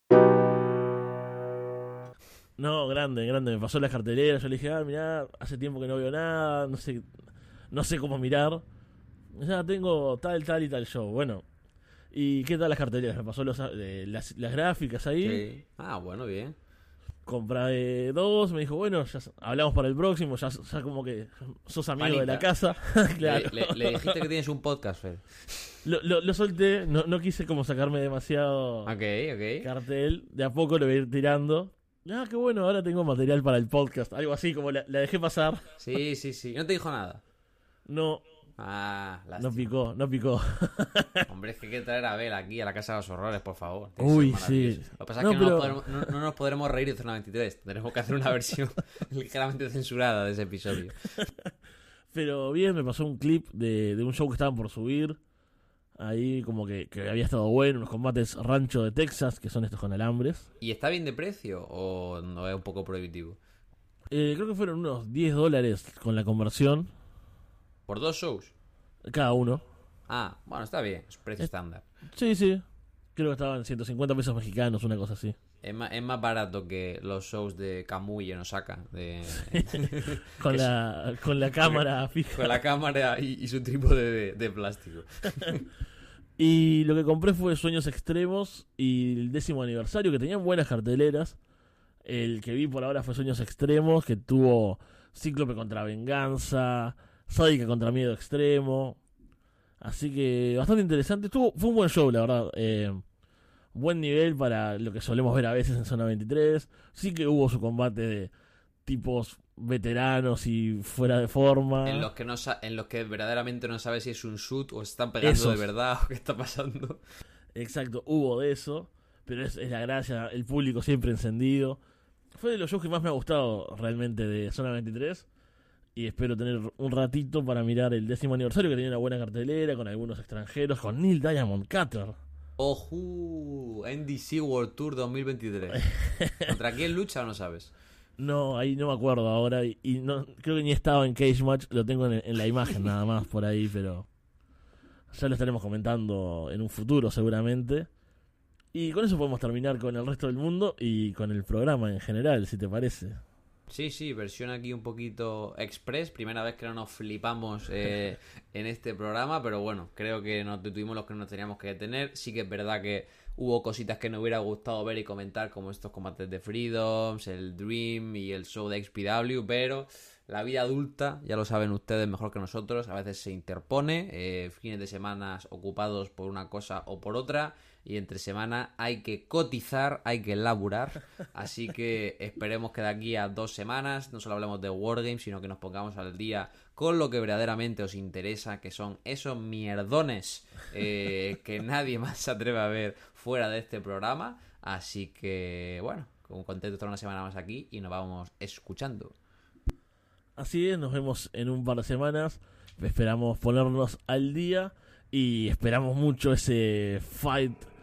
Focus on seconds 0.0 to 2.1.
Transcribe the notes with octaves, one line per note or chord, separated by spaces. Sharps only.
B2 F#3 B3 D#4 G4